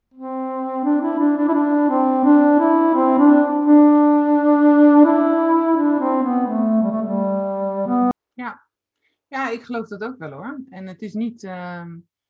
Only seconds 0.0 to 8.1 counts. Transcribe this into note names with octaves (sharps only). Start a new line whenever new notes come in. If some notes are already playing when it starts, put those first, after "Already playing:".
C4
D4
E4
D4
D4
E4
D4
C4
D4
E4
C4
D4
D4
E4
D4
C4
B3
A3
G3
A3
G3
B3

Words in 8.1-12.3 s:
Ja, ja, ik geloof dat ook wel hoor. En het is niet uh,